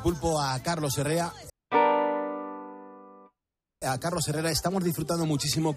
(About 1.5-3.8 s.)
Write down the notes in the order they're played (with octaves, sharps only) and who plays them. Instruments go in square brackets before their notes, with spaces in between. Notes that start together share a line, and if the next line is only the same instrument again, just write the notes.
[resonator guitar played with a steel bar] G3 B3 D4 A#4